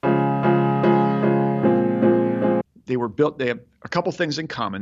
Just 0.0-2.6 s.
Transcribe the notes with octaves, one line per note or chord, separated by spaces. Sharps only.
C#3 F3 G#3
C#3 F3 G#3
C#3 F3 G#3
C#3 F3 G#3
A#2 F3 G#3 C4
A#2 F3 G#3 C4
F3 G#3 C4